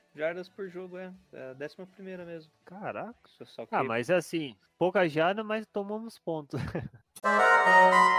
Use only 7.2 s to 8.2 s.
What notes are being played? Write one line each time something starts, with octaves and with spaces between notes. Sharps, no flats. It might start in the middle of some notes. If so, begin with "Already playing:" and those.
G#3 C5 D5 E5
A#4 F#5 A#5
F#3 D#5 A#5
B5 C6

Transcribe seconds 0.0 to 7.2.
Jardas por jogo, é. É a décima primeira mesmo. Caraca. Só, só que Ah, mas assim, pouca jarda, mas tomamos pontos.